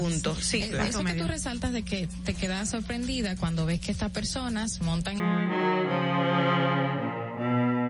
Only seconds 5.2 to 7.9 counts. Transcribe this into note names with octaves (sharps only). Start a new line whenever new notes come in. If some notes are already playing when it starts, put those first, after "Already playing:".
Already playing: F3 G#3
D#3 F#3
C#3 F3
A#2
B2